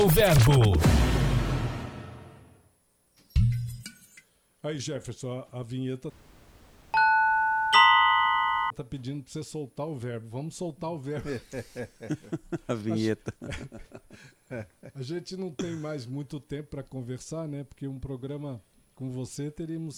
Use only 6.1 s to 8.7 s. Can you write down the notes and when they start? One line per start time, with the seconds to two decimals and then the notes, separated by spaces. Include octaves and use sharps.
6.94 A5 F#6
7.73 A#5 C6 D#6 B6 F#7 G7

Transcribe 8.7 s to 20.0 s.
tá pedindo pra você soltar o verbo. Vamos soltar o verbo. A vinheta. A gente não tem mais muito tempo para conversar, né? Porque um programa com você teríamos